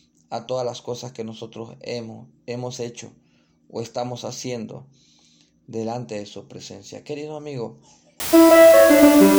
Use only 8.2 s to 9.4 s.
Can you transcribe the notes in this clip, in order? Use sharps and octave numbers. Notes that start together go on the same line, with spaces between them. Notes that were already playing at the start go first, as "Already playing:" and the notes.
E4
E5
C#5
D4
D4
G3